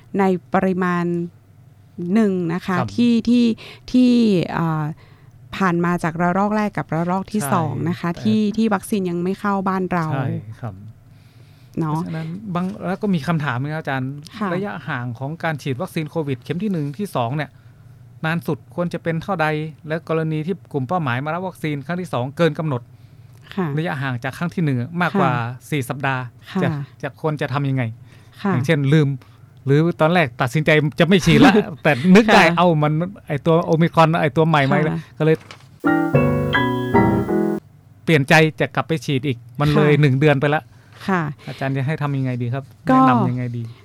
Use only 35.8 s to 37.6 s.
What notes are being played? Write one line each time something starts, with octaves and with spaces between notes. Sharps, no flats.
E3 D4 G5 F6 A#6
G1 D2 B4 C#5 E7
B2 C#4 B5 G#6 B6 G7
F1 A#1 E3 G3 A#5 B6
E3 F#3 G#3 F#4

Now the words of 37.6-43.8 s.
เปลี่ยนใจจะกลับไปฉีดอีกมันเลยค่ะหนึ่งเดือนไปละค่ะอาจารย์จะให้ทำยังไงดีครับก็แนะนำยังไงดีอ่า